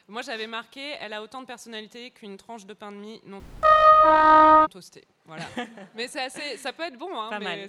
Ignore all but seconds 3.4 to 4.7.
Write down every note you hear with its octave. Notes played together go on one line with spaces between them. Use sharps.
D#5
D#4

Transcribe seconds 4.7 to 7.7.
toasté. Voilà. mais c'est assez, ça peut être bon, hein, Pas mais mal.